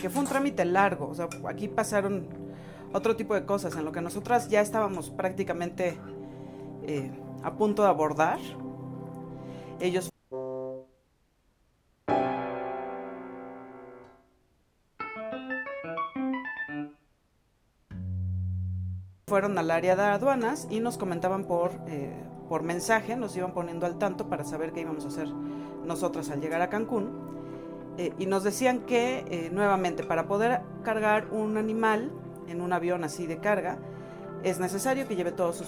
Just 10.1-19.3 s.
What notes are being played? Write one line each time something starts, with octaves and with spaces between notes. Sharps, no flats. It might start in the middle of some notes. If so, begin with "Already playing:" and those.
C3
B1 C3 D5 E5 G5 G#5
A4
A3
C4
A5
C#5
E3
C#6
C4
B5
A5
A5
D3
F#2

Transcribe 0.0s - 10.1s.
que fue un trámite largo. O sea, aquí pasaron otro tipo de cosas en lo que nosotras ya estábamos prácticamente eh, a punto de abordar ellos